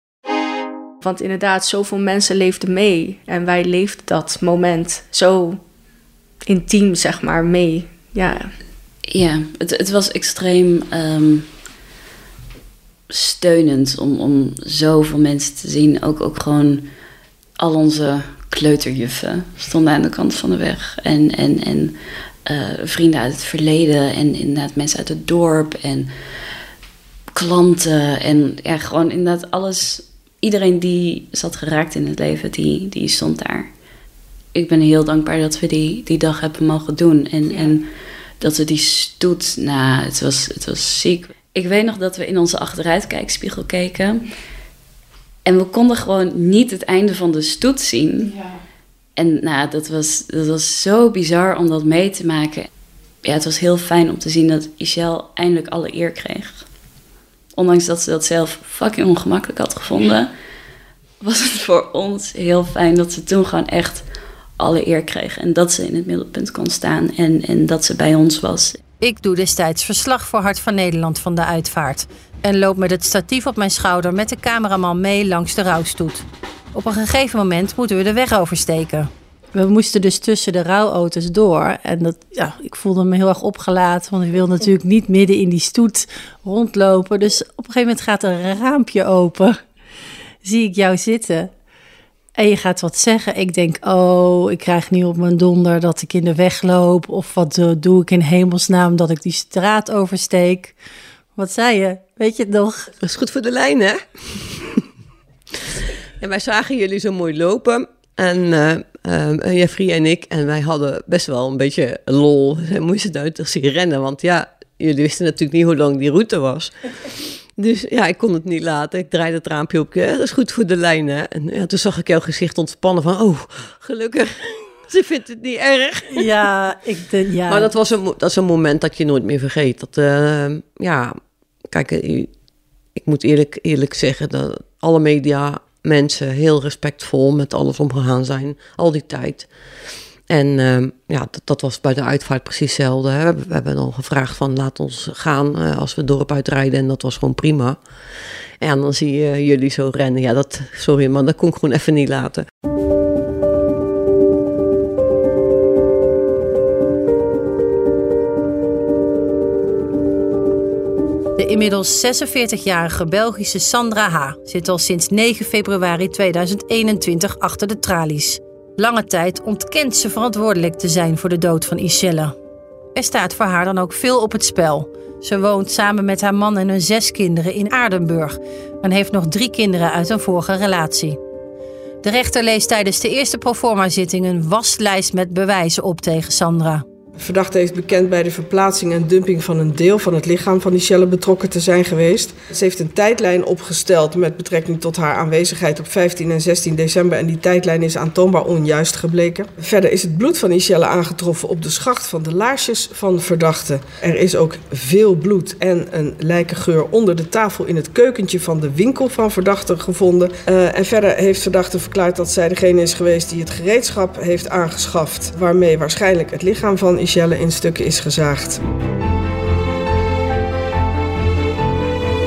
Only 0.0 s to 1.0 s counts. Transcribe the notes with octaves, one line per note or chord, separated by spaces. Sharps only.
C4 D#4 G#4